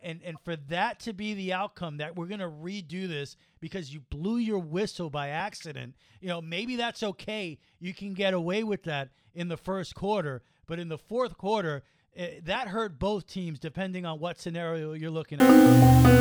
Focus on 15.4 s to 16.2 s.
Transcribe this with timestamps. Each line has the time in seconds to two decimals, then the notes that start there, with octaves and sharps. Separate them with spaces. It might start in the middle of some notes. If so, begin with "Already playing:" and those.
Already playing: B3 C4
15.50 D#4
15.66 B2
15.82 D#2
16.05 B3